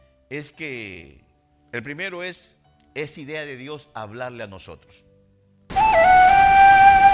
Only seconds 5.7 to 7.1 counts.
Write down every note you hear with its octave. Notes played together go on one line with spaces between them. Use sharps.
G5
A5
E5
F#5
G5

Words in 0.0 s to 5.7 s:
es que el primero es, es idea de Dios hablarle a nosotros.